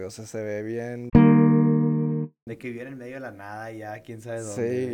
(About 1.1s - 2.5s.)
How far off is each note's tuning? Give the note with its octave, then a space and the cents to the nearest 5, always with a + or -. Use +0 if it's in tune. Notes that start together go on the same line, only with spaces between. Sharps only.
D#3 -25 G3 -5 A#3 +0